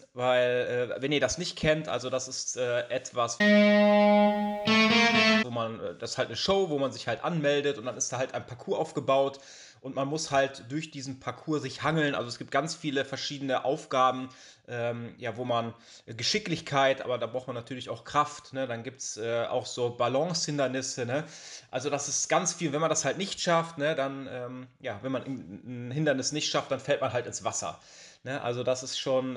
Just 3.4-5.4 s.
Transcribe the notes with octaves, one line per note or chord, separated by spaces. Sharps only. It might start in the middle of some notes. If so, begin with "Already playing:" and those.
Already playing: G#3
A3
A#3
A3